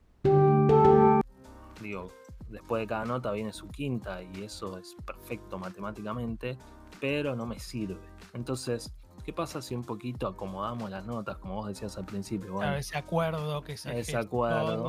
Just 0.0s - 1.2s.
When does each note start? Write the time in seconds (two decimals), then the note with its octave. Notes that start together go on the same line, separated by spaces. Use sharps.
0.25 D3 G4
0.48 A3
0.69 D3 A4
0.85 G4
0.92 A3